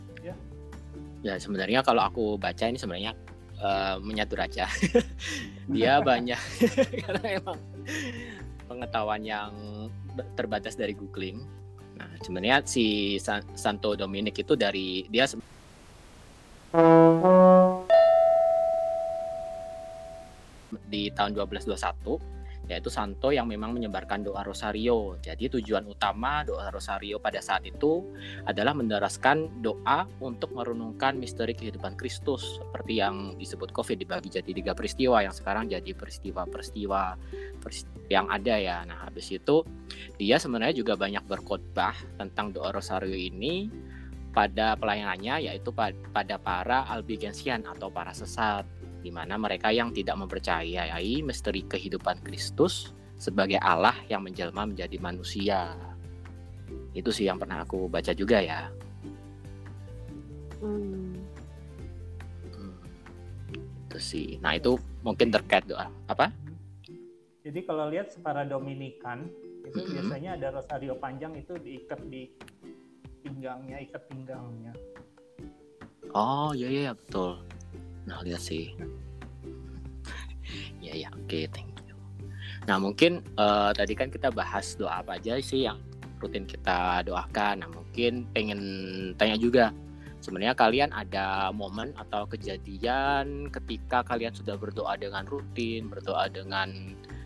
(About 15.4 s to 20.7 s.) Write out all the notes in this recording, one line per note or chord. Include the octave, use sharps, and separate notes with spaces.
E3
F#3
E5 F#5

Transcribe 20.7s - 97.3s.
di tahun 1221 yaitu santo yang memang menyebarkan doa rosario. Jadi tujuan utama doa rosario pada saat itu adalah mendaraskan doa untuk merenungkan misteri kehidupan Kristus seperti yang disebut COVID dibagi jadi tiga peristiwa yang sekarang jadi peristiwa-peristiwa yang ada ya. Nah, habis itu dia sebenarnya juga banyak berkhotbah tentang doa rosario ini pada pelayanannya yaitu pa- pada para albigensian atau para sesat di mana mereka yang tidak mempercayai misteri kehidupan Kristus sebagai Allah yang menjelma menjadi manusia. Itu sih yang pernah aku baca juga ya. Hmm. Hmm. Itu sih. Nah, itu mungkin terkait doa apa? Jadi kalau lihat para Dominikan itu Mhm. biasanya ada rosario panjang itu diikat di pinggangnya, ikat pinggangnya. Oh, iya iya betul. Nah, lihat sih. Iya ya, oke, thank you. Nah, mungkin eh, tadi kan kita bahas doa apa aja sih yang rutin kita doakan. Nah, mungkin pengen tanya juga. Sebenarnya kalian ada momen atau kejadian ketika kalian sudah berdoa dengan rutin, berdoa dengan